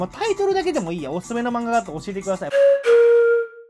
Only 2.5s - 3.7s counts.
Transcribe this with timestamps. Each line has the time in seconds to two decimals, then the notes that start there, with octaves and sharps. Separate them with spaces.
2.52 C#5
2.85 A#4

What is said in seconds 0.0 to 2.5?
もうタイトルだけでもいいや。おすすめの漫画があって教えてください。